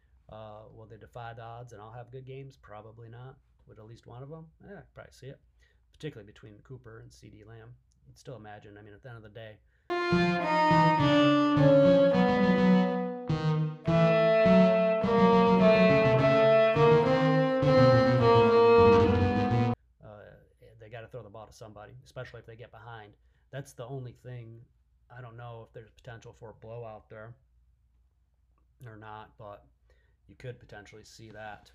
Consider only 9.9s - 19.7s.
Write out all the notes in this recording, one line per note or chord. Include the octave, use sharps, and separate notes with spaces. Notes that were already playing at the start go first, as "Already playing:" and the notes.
Already playing: F4
F3
D#4
E3
C#3 D4
D3 C#4
F3
F#3 B3
G3
F#3
F#3
D#3
E3 A3
F#3
G3 A#3
F#3
F#3
F#3
F#3 A3
F#3
C#3
C3
C#3 A3
D3 A#3
D#3
D#3 C4
D3 C4
B2
A#2
B2
A#2 A#3
A2
A#3
G2
G#2
G2
G#2
G2 B3
G#2
G2
G#2
A#2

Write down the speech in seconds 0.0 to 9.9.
Uh, will they defy the odds and all have good games? Probably not. Would at least one of them? Yeah, probably see it. Particularly between Cooper and CeeDee Lamb. You'd still imagine. I mean, at the end of the day,